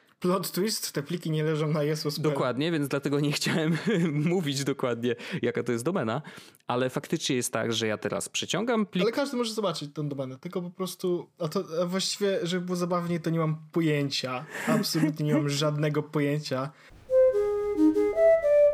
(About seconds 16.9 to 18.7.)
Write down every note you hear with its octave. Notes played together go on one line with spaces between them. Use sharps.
C5
G#4
D#4
G#4
E5
D5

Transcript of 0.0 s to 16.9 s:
plot twist, te pliki nie leżą na Jesus. Dokładnie, więc dlatego nie chciałem mówić dokładnie, jaka to jest domena, ale faktycznie jest tak, że ja teraz przeciągam plik. Ale każdy może zobaczyć tę domenę, tylko po prostu, a to a właściwie, żeby było zabawniej, to nie mam pojęcia, absolutnie nie mam żadnego pojęcia,